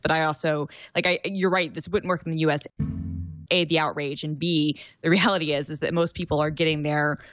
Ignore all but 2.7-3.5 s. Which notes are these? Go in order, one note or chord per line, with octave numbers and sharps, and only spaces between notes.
F2 D#3 A3 C4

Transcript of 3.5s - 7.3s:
A, the outrage, and B, the reality is is that most people are getting their